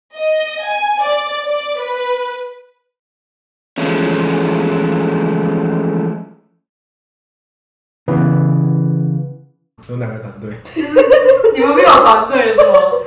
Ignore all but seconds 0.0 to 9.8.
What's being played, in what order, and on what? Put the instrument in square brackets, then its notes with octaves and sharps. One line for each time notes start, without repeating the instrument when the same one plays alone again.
[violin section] D#5
G#5
D5
D5
B4
[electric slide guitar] E3 F3 G#3 A3 C#4
[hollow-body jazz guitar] C#3 E3 B3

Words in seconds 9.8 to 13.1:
有哪个团队？你们没有团队是吗？